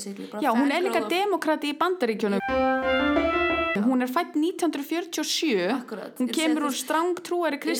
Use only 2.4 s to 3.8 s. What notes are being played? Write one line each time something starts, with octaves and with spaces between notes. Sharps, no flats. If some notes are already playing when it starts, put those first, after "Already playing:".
Already playing: G5
C4
C4 F5
D4
E4 E5
F4
E4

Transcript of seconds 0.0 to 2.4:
Já, hún er líka demokrati í bandaríkjunum.